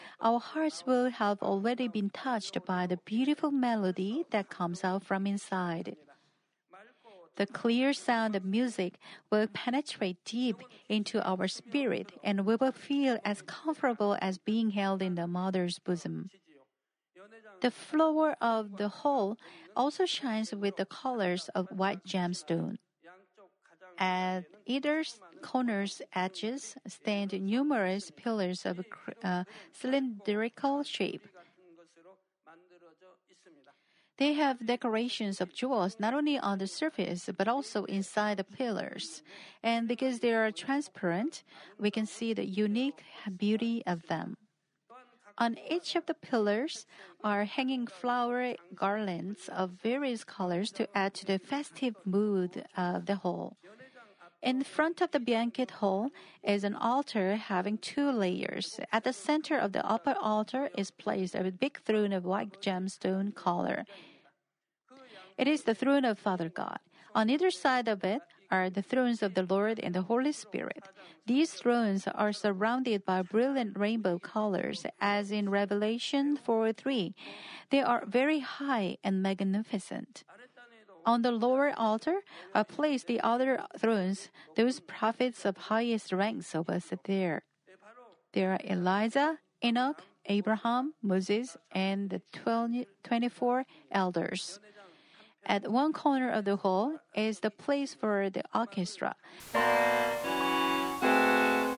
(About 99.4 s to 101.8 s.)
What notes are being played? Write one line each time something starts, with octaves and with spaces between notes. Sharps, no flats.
B2 A#3 D5 C6
E3 F#3 C#4
C#6
G#3 A3 C4 F#4 B4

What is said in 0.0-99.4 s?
our hearts will have already been touched by the beautiful melody that comes out from inside. The clear sound of music will penetrate deep into our spirit and we will feel as comfortable as being held in the mother's bosom. The floor of the hall also shines with the colors of white gemstone. At either corner's edges stand numerous pillars of uh, cylindrical shape. They have decorations of jewels not only on the surface but also inside the pillars. And because they are transparent, we can see the unique beauty of them. On each of the pillars are hanging flower garlands of various colors to add to the festive mood of the whole. In front of the banquet hall is an altar having two layers. At the center of the upper altar is placed a big throne of white gemstone color. It is the throne of Father God. On either side of it are the thrones of the Lord and the Holy Spirit. These thrones are surrounded by brilliant rainbow colors, as in Revelation 4 3. They are very high and magnificent. On the lower altar are placed the other thrones, those prophets of highest ranks of us there. There are Elijah, Enoch, Abraham, Moses, and the 12, 24 elders. At one corner of the hall is the place for the orchestra.